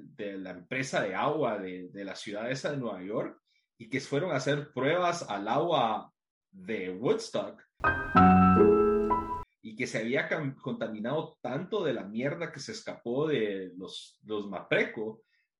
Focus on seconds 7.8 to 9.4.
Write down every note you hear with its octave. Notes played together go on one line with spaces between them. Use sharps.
D#6 G6
F#2 F#5 E6
A3 E4 G#4
B5